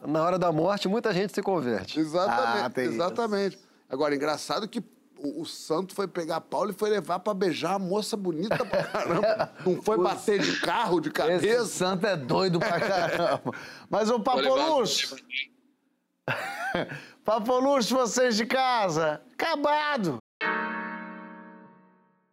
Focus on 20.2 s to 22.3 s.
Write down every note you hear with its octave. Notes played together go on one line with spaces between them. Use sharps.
F#3 A3 A#3 D#4 A4